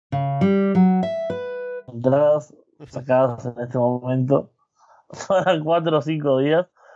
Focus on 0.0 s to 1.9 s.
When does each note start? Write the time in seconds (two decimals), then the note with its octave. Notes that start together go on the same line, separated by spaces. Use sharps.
0.12 C#3
0.41 G3
0.75 F#3
1.03 E5
1.30 B4